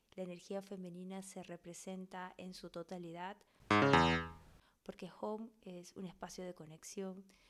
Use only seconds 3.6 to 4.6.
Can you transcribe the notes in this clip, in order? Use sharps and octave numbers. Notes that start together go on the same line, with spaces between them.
G#2
C#3
E2